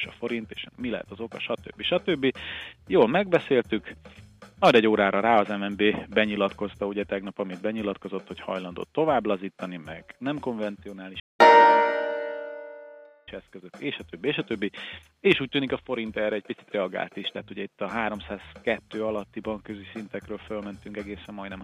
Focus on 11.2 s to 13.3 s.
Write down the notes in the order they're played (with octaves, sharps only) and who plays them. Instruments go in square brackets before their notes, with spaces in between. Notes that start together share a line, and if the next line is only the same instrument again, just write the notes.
[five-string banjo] D4 D#4 A#4